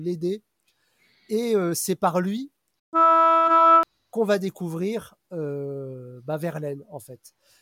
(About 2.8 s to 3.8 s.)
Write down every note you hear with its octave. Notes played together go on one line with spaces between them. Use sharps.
E4
E4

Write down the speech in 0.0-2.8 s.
l'aider. Et c'est par lui